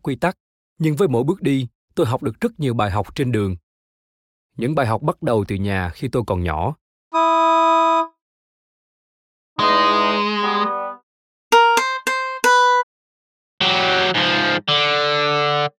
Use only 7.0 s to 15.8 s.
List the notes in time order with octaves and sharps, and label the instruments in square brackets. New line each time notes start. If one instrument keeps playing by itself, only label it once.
[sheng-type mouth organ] E4 D#6
[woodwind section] E2 D#4 [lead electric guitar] G#3
[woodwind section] G3 B3
[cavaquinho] A#4
C5
C5
B4
[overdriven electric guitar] F#3 G4
G#2 F3
D3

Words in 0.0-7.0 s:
quy tắc, nhưng với mỗi bước đi, tôi học được rất nhiều bài học trên đường. Những bài học bắt đầu từ nhà khi tôi còn nhỏ.